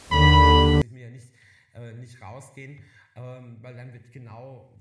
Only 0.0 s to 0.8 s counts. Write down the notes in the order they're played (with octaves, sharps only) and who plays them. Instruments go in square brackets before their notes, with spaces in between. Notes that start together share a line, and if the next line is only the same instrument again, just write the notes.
[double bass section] D#2 D3 [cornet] B5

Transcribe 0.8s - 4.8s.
ich mir ja nicht, äh, nicht rausgehen, ähm, weil dann wird genau